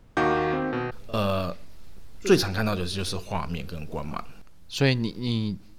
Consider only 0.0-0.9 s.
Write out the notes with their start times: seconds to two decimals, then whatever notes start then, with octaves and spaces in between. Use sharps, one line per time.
0.17 D#2 D#3 F#4 F5 D6 G6
0.53 C4
0.73 B2